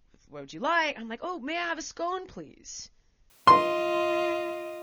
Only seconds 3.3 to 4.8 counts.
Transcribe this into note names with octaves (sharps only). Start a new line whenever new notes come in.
F4 D#5 C6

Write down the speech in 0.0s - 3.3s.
what would you like? I'm like, oh, may I have a scone, please?